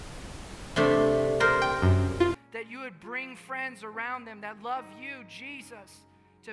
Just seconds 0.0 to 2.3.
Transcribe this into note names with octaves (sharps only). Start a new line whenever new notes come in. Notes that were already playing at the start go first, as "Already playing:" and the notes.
C3 A3 D4
A#4 C5 D5
G5
F#2
F4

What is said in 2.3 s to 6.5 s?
that you would bring friends around them that love you, Jesus, to